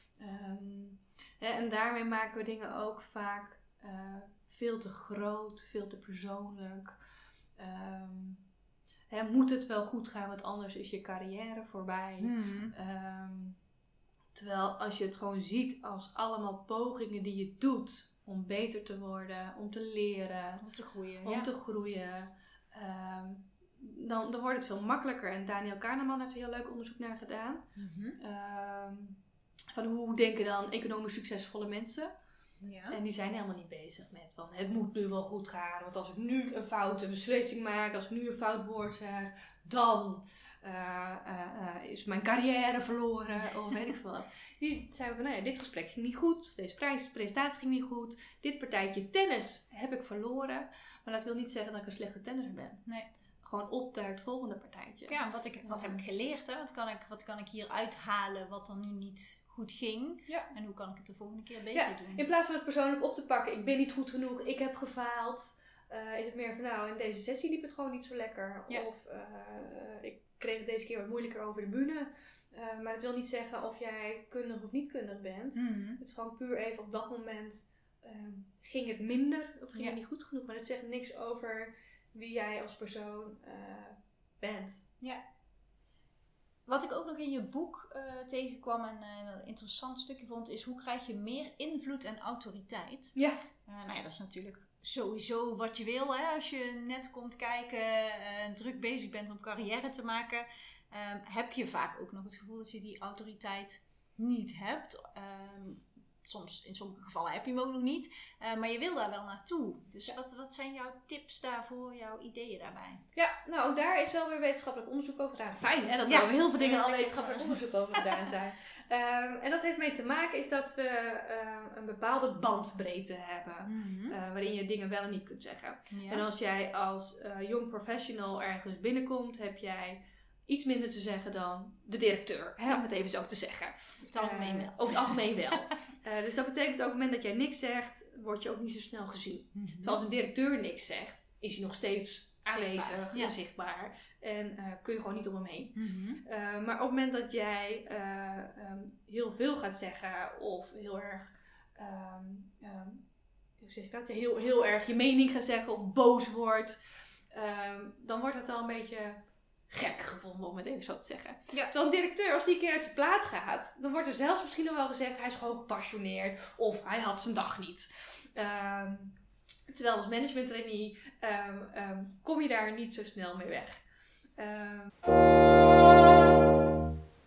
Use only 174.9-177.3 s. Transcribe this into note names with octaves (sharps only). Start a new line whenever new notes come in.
D#2 F4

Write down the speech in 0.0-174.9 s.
Ehm, en daarmee maken we dingen ook vaak eh, veel te groot, veel te persoonlijk. Ehm, hè, moet het wel goed gaan, want anders is je carrière voorbij. Mhm. Ehm, terwijl als je het gewoon ziet als allemaal pogingen die je doet om beter te worden, om te leren, Om te groeien. om ja. te groeien, ehm, dan, dan wordt het veel makkelijker. En Daniel Kahneman heeft er heel leuk onderzoek naar gedaan. Mhm. Ehm, van hoe denken dan economisch succesvolle mensen? Ja. En die zijn helemaal niet bezig met van het moet nu wel goed gaan. Want als ik nu een foute beslissing maak, als ik nu een fout woord zeg, dan eh, eh, eh, is mijn carrière verloren of weet ik veel wat. Die zeiden van nou ja, dit gesprek ging niet goed, deze prijs, presentatie ging niet goed, dit partijtje tennis heb ik verloren. Maar dat wil niet zeggen dat ik een slechte tennisser ben. Nee. Gewoon op naar het volgende partijtje. Ja, wat, ik, wat heb ik geleerd? Hè? Wat, kan ik, wat kan ik hier uithalen wat dan nu niet goed ging? Ja. En hoe kan ik het de volgende keer beter Ja, doen? in plaats van het persoonlijk op te pakken, ik ben niet goed genoeg, ik heb gefaald, eh, is het meer van nou, in deze sessie liep het gewoon niet zo lekker. Ja. Of eh, ik kreeg het deze keer wat moeilijker over de bühne. Eh, maar dat wil niet zeggen of jij kundig of niet kundig bent. Mhm. Het is gewoon puur even op dat moment ehm, ging het minder of ging Ja. het niet goed genoeg. Maar het zegt niks over wie jij als persoon bent. Wat ik ook nog in je boek eh, tegenkwam en eh, een interessant stukje vond, is hoe krijg je meer invloed en autoriteit? Ja. Eh, nou ja, dat is natuurlijk sowieso wat je wil. Hè? Als je net komt kijken en druk bezig bent om carrière te maken, ehm, heb je vaak ook nog het gevoel dat je die autoriteit niet hebt. Ehm, soms, in sommige gevallen heb je hem ook nog niet. Eh, maar je wil daar wel naartoe. Dus wat, wat zijn jouw tips daarvoor, jouw ideeën daarbij? Ja, nou ook daar is wel weer wetenschappelijk onderzoek over gedaan. Fijn hè, dat Ja, er heel veel dingen al wetenschappelijk onderzoek over gedaan zijn. Ehm, en dat heeft mee te maken is dat we ehm, een bepaalde bandbreedte hebben. eh, waarin je dingen wel en niet kunt zeggen. Ja. En als jij als eh, jong professional ergens binnenkomt, heb jij iets minder te zeggen dan de directeur. Hè, om het even zo te zeggen. Over het algemeen Eh, wel. over het algemeen wel. Eh, dus dat betekent ook op het moment dat jij niks zegt, word je ook niet zo snel gezien. Mhm. Terwijl als een directeur niks zegt, is hij nog steeds aanwezig ja. zichtbaar. En eh, kun je gewoon niet om hem heen. Mhm. Eh, maar op het moment dat jij eh, ehm, heel veel gaat zeggen of heel erg, ehm, ehm, hoe zeg je dat? Heel, heel erg je mening gaat zeggen of boos wordt, dan wordt het al een beetje gek gevonden om het even zo te zeggen. Ja. Terwijl een directeur, als die een keer uit zijn plaat gaat, dan wordt er zelfs misschien nog wel gezegd hij is gewoon gepassioneerd of hij had zijn dag niet. Ehm, terwijl als management trainee ehm, ehm, kom je daar niet zo snel mee weg.